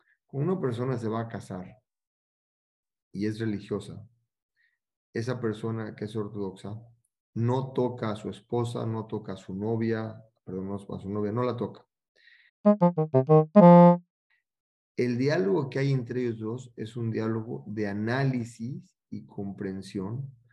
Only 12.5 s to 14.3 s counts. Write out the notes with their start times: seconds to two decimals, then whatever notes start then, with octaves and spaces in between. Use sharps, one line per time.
12.66 G#3
12.82 F3
12.97 D#3
13.14 C3
13.29 D#3
13.56 G#3
13.61 F3